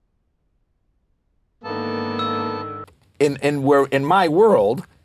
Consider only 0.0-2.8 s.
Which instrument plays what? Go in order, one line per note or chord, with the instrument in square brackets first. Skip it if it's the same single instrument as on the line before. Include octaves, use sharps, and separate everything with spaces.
[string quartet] G#2 D3 D#3 [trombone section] A#3 [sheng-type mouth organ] B3 A4 A5
[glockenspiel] E6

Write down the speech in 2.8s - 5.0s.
in in where in my world,